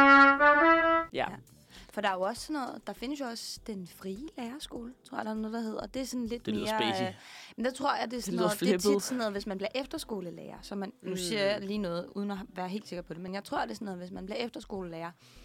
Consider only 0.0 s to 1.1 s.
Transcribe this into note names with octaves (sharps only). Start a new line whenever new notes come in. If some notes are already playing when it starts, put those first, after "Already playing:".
Already playing: C#4
D4
D4
E4
E4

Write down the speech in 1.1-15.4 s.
Ja. For der er jo også sådan noget, der findes jo også den frie lærerskole, tror jeg, der er noget, der hedder. Det er sådan lidt Det lyder mere... spacey. øh, men der tror jeg, det er sådan lyder noget, det er flippet. tit sådan noget, hvis man bliver efterskolelærer. Så man, nu Mm. siger jeg lige noget, uden at være helt sikker på det, men jeg tror, det er sådan noget, hvis man bliver efterskolelærer,